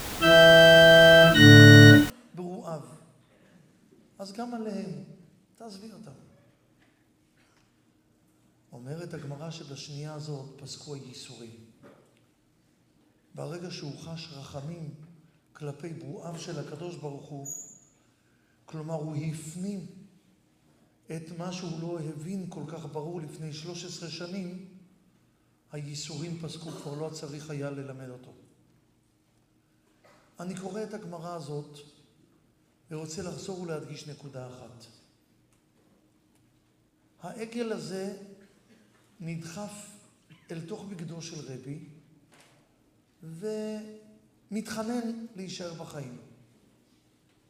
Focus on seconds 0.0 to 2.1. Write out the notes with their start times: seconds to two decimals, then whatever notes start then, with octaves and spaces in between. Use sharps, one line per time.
0.22 E3 E5 E6 G6
1.34 A2 D3 F#6 A#6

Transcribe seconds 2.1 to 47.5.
ברואיו. אז גם עליהם, תעזבי אותם. אומרת הגמרא שבשנייה הזאת פסקו הייסורים. ברגע שהוא חש רחמים כלפי ברואיו של הקדוש ברוך הוא, כלומר הוא הפנים את מה שהוא לא הבין כל כך ברור לפני 13 שנים, הייסורים פסקו, כבר לא צריך היה ללמד אותו. אני קורא את הגמרא הזאת ורוצה לחזור ולהדגיש נקודה אחת. העגל הזה נדחף אל תוך בגדו של רבי ומתחנן להישאר בחיים.